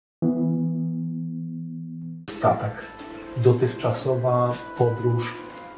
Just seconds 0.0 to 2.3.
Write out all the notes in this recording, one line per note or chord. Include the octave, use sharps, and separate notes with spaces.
E3 B3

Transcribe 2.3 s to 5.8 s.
statek. Dotychczasowa podróż